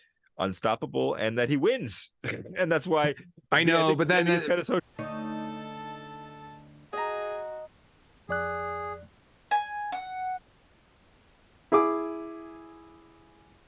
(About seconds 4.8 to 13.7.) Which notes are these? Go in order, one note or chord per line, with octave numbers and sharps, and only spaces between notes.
D2 D#4 A4 C#5 A5
F#4 G#4 D#5 A#5
F2 G#4 D5 F#6
G#5
F#5
E4 G#4 G#5 D6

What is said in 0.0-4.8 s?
unstoppable and that he wins and that's why I know, but then it's kind of so yeah.